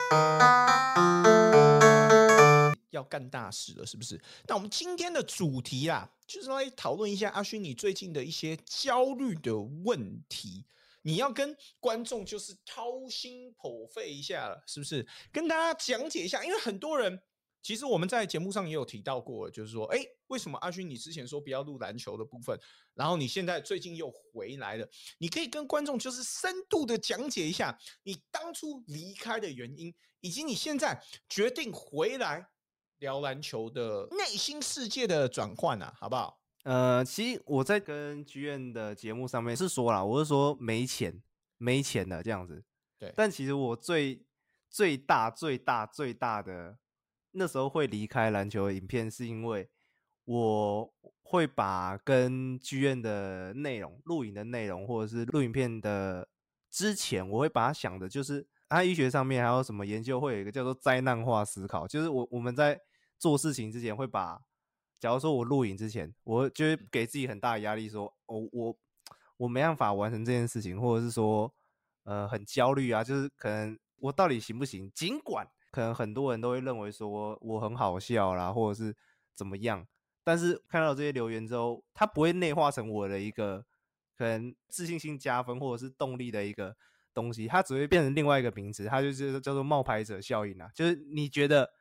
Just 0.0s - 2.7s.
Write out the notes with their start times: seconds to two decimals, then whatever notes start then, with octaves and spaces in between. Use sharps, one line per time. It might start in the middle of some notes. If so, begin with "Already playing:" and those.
Already playing: B4
0.11 D#3
0.40 B3
0.68 C4
0.96 F3
1.24 A3
1.53 D3
1.81 A3 C#5
2.10 A3
2.29 C#5
2.38 D3 D5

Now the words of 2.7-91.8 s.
要干大事了，是不是？那我们今天的主题啦，就是来讨论一下阿勋你最近的一些焦虑的问题，你要跟观众就是掏心剖肺一下了，是不是？跟大家讲解一下，因为很多人。其实我们在节目上也有提到过，就是说，哎，为什么阿勋你之前说不要录篮球的部分，然后你现在最近又回来了？你可以跟观众就是深度的讲解一下你当初离开的原因，以及你现在决定回来聊篮球的内心世界的转换啊，好不好？呃，其实我在跟剧院的节目上面是说了，我是说没钱，没钱的这样子。对但其实我最最大、最大、最大的那时候会离开篮球的影片，是因为我会把跟剧院的内容、录影的内容，或者是录影片的之前，我会把它想的就是，它医学上面还有什么研究，会有一个叫做灾难化思考，就是我我们在做事情之前会把。假如说我录影之前，我就会给自己很大的压力说，哦，我我没办法完成这件事情，或者是说，呃，很焦虑啊，就是可能我到底行不行？尽管可能很多人都会认为说我很好笑啦，或者是怎么样，但是看到这些留言之后，它不会内化成我的一个可能自信心加分或者是动力的一个东西，它只会变成另外一个名词，它就是叫做冒牌者效应啊，就是你觉得。